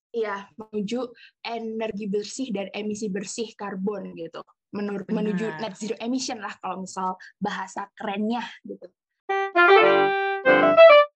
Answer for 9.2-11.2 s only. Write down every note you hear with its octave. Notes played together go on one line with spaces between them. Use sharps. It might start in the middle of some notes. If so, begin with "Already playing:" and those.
G4
F4
G4
A4
D3 G3 D4 F4 G4
G2 D3 F3 C4 C5
E5
E5
D5